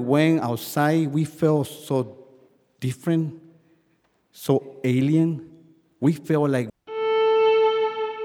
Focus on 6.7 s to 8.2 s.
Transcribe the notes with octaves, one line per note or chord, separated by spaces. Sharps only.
A4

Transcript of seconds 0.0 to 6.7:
went outside, we felt so different, so alien. We felt like